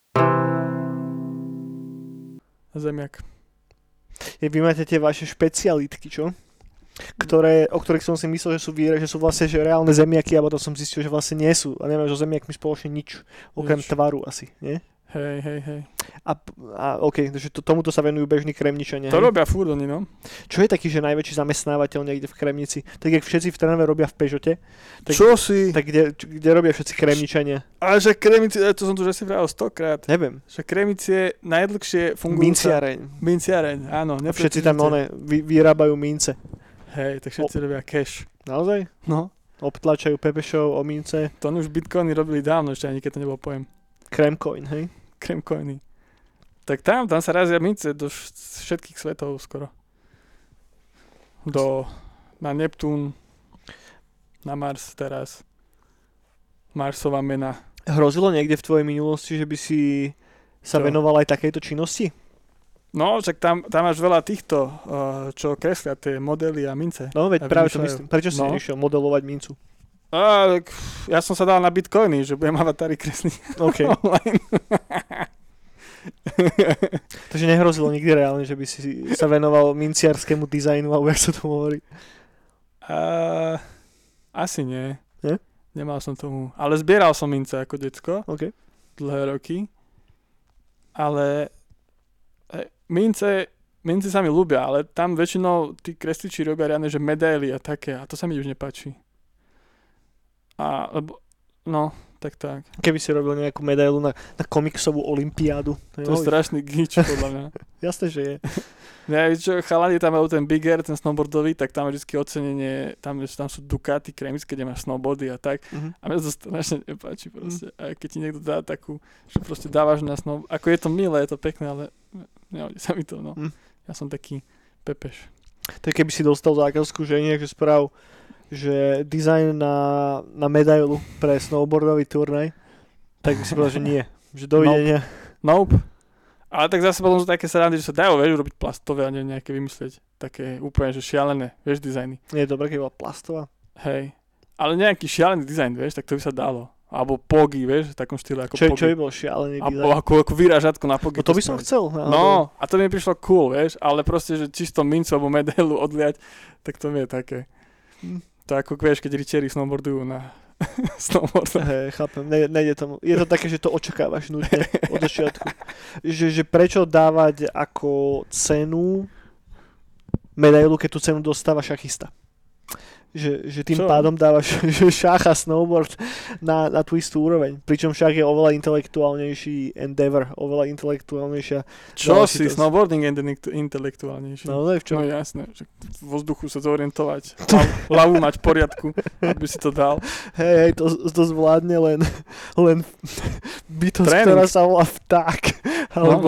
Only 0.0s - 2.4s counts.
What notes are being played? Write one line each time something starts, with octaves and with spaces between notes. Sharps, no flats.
C3 E3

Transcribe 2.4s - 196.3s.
zemiak. Je, vy máte tie vaše špecialitky, čo? Ktoré, o ktorých som si myslel, že sú, že sú vlastne že reálne zemiaky a potom som zistil, že vlastne nie sú. A nemáš so zemiakmi spoločne nič, okrem Nič. tvaru asi, nie? Hej, hej, hej. A, a OK, takže to, tomuto sa venujú bežní kremničania. To hej? robia furt oni, no. Čo je taký, že najväčší zamestnávateľ niekde v Kremnici? Tak jak všetci v Trnave robia v Pežote, tak, Čo si? tak kde, č- kde robia všetci kremničania? A že kremici, to som tu už asi vravel stokrát, Neviem. že kremici je najdlhšie fungujúca... Minciareň. Minciareň, áno. Všetci tam one, vy, vyrábajú mince. Hej, tak všetci robia cash. Naozaj? No, Obtlačajú pepešov o mince. to už bitcoiny robili dávno, ešte ani keď to nebol pojem. Kremcoin, hej? Kremcoiny. Tak tam, tam sa razia mince do vš- všetkých svetov skoro. Do, na Neptún, na Mars teraz. Marsová mena. Hrozilo niekde v tvojej minulosti, že by si sa Čo? venoval aj takejto činnosti? No, však tam, tam máš veľa týchto, uh, čo kreslia tie modely a mince. No veď A práve to myslím. Prečo si No. nešiel modelovať mincu? A, tak ja som sa dal na bitcoiny, že budem avatary kresliť OK. Takže nehrozilo nikdy reálne, že by si sa venoval minciarskému dizajnu, alebo jak sa to hovorí. A, asi nie. Nie? Nemal som tomu. Ale zbieral som mince ako decko. OK. dlhé roky. Ale mince, mince sa mi ľúbia, ale tam väčšinou tí kresliči robia riadne, že medaily a také a to sa mi už nepáči. A, lebo, no, tak tak. Keby si robil nejakú medailu na, na komiksovú olympiádu. To je strašný gič, podľa mňa. Jasné, že je. Ja, víš čo, chalani tam majú ten Big Air, ten snowboardový, tak tam je vždy ocenenie, tam, tam sú Ducati kremické, kde máš snowboardy a tak. Mhm. A mne to strašne nepáči proste. A keď ti niekto dá takú, že proste dávaš na snow, ako je to milé, je to pekné, ale nehodí sa mi to, no. Mm. Ja som taký pepeš. Je keby si dostal zákazku, že nejak, že sprav, že dizajn na, na medailu pre snowboardový turnaj, tak by si povedal, že nie. Že dovidenia. Nope. Ale tak zase potom sú také srandy, že sa dajú, vieš, robiť plastové a ne, nejaké vymyslieť. Také úplne, že šialené, vieš, dizajny. Nie je dobré, keď bola plastová. Hej. Ale nejaký šialený dizajn, vieš, tak to by sa dalo. Alebo pogy, vieš, v takom štýle ako Čo, pogy. čo by bol šialený Alebo dizajn? ako, ako vyrážatko na pogy. No to by som chcel. No, a to mi prišlo cool, vieš, ale proste, že čisto mincu alebo medailu odliať, tak to mi je také. Hm. To ako, vieš, keď ričeri snowboardujú na snowboard. Hej, chápem, ne, nejde tomu. Je to také, že to očakávaš nutne od začiatku. Že, že prečo dávať ako cenu medailu, keď tú cenu dostáva šachista. Že, že tým Čo? pádom dávaš že šach a snowboard na, na tú istú úroveň. Pričom šach je oveľa intelektuálnejší endeavor, oveľa intelektuálnejšia. Čo si, snowboarding je intelekt- intelektuálnejší. No, v čom? No jasné, že v vzduchu sa zorientovať, hlav- hlavu mať v poriadku, aby si to dal. Hej, hej, to, to zvládne len, len bytosť, Tréning. ktorá sa volá vták. Alebo,